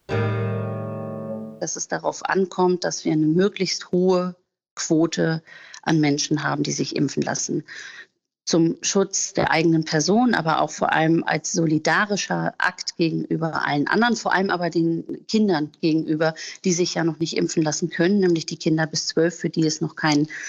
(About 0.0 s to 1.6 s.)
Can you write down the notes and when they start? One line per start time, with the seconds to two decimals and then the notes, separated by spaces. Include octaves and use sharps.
0.09 A2 D#3 G3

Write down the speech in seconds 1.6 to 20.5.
dass es darauf ankommt, dass wir eine möglichst hohe Quote an Menschen haben, die sich impfen lassen. Zum Schutz der eigenen Person, aber auch vor allem als solidarischer Akt gegenüber allen anderen, vor allem aber den Kindern gegenüber, die sich ja noch nicht impfen lassen können, nämlich die Kinder bis zwölf, für die es noch keinen